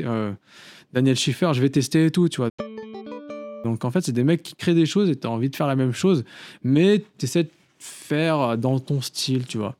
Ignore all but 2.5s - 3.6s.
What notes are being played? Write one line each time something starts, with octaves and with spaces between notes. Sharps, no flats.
A3 D5
A4
A3
G4
D4
B4
A3 D5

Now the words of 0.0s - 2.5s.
Euh, Daniel Schiffer, je vais tester et tout, tu vois.